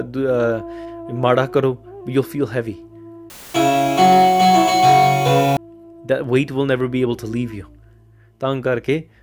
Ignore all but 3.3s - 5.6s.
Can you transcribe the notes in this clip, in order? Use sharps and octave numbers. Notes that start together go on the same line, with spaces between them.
C#3 E4
F#3 F#4
F#3 F#4
E4
F#4
C#3 F#4
C#3 B4